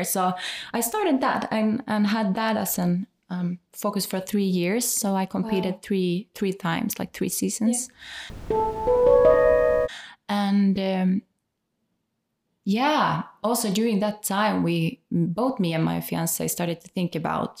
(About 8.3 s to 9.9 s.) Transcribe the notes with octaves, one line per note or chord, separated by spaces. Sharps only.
A4
B4
C#5
D#5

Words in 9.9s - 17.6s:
yeah. and. Um, yeah also during that time we both me and my fiance started to think about